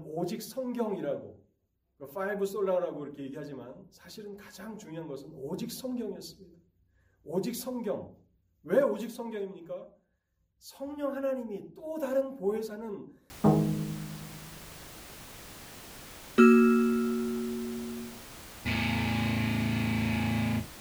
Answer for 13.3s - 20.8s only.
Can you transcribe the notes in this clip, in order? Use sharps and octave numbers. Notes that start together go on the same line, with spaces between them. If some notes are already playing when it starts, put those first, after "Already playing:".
D#3 E3 G#3
A#3 F#4 E6 F6
E2 A2